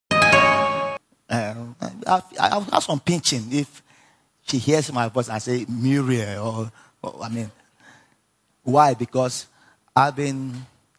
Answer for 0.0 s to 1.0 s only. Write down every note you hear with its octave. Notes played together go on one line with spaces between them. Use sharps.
D#5
G#5
C#5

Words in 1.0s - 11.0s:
um, I, I, have some pinching if she hears my voice I say Miriam or, or, I mean, why? Because I've been